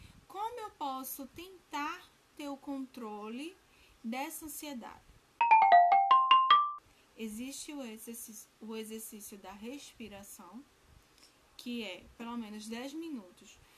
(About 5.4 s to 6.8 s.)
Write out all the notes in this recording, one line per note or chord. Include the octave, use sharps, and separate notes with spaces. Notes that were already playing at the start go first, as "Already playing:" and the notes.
A#5
A5
G5
F5
G5
C6
C6
D6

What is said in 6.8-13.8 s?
Existe o exercício, o exercício da respiração, que é pelo menos 10 minutos.